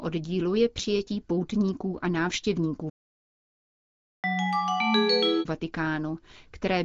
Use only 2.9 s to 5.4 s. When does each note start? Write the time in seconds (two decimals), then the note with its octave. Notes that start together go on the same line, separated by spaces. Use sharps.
4.24 F#3
4.39 G#5
4.53 D6
4.68 F#5
4.80 A3
4.94 G#4
5.09 B4
5.23 E4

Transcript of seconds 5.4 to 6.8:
Vatikánu, které